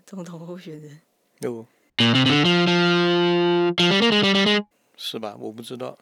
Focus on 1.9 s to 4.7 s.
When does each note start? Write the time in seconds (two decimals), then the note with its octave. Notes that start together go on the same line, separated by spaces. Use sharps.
2.00 A#2
2.15 C3
2.26 C3
2.30 D3
2.45 F3
2.67 F3
3.80 F3
3.91 G3
4.02 A#3
4.12 G#3
4.23 G3
4.35 G3
4.46 G#3